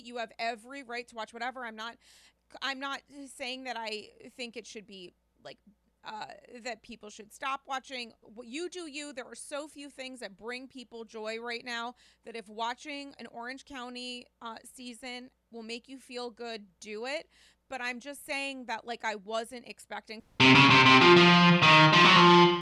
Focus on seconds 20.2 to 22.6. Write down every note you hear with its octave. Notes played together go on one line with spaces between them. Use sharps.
C3
C#3
C3
C3
F3
F3
D#3
F3
F#3
F3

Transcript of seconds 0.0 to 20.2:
you have every right to watch whatever. I'm not I'm not saying that I think it should be like uh, that people should stop watching. What You do you. There are so few things that bring people joy right now that if watching an Orange County uh, season will make you feel good, do it. But I'm just saying that like I wasn't expecting